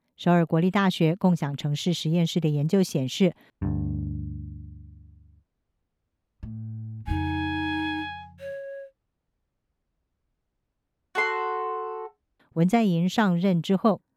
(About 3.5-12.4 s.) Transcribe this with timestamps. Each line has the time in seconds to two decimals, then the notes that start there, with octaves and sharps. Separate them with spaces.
3.62 D2 G2
6.43 A2
7.07 F2 C#3 D#4 G#5
8.40 C#5
11.15 F#4 A4 C6